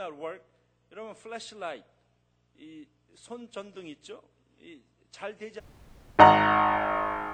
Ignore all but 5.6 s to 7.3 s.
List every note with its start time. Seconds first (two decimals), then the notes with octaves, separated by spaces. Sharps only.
6.19 G#1 D#5 F#5 A#5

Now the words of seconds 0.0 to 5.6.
not work? 여러분 flashlight 이 손전등 있죠? 이잘 되지